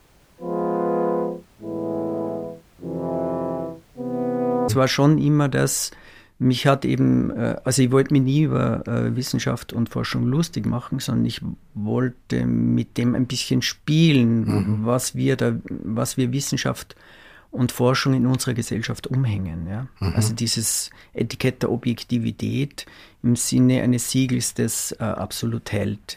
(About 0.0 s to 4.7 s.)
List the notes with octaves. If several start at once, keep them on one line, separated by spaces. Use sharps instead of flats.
F3 G#3 B3 F4 B4
A2 E3 G#3 B3 E4
F2 C3 E3
C3 E3 B3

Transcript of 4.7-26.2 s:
es war schon immer das, mich hat eben, äh, also ich wollte mich nie über äh, Wissenschaft und Forschung lustig machen, sondern ich wollte mit dem ein bisschen spielen, mhm. was wir da, was wir Wissenschaft und Forschung in unserer Gesellschaft umhängen. Ja? Mhm. Also dieses Etikett der Objektivität im Sinne eines Siegels, das äh, absolut hält.